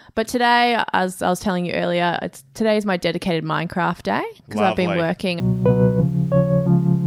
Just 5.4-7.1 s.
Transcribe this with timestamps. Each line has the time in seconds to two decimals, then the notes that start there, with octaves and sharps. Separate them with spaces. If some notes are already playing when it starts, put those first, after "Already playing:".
Already playing: C#2 B2 F#3
5.66 C#2 B2 F#3 B4
5.99 D#2 C#3 F3
6.32 D#2 C#3 F3 C#5
6.65 C#2 C#3 F3 G#3